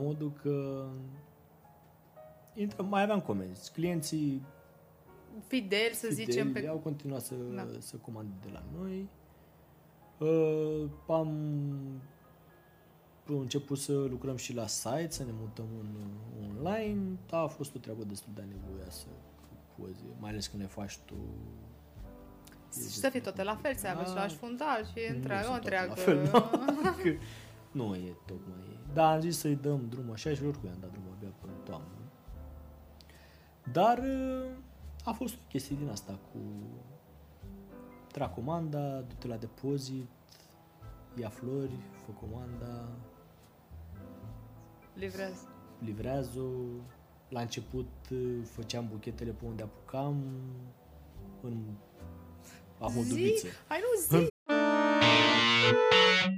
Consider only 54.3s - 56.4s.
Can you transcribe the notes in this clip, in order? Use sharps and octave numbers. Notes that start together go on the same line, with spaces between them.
A3 D4 D#4
A#2
A4 B4
F#3